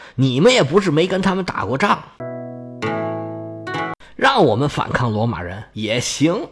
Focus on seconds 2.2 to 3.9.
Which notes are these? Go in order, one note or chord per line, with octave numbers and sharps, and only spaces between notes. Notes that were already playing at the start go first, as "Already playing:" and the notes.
Already playing: B2 E4
A2 E3
F#4
A2 E3 E4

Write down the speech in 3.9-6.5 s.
让我们反抗罗马人也行。